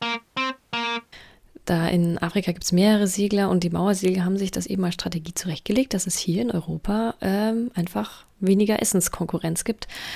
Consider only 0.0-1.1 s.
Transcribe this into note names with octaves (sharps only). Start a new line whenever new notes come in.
A#3
C4
A#3